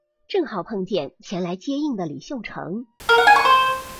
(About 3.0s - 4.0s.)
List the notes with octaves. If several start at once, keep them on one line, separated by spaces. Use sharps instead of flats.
A#4
F#5
G#5
C#6
C5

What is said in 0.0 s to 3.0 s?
正好碰见前来接应的李秀成，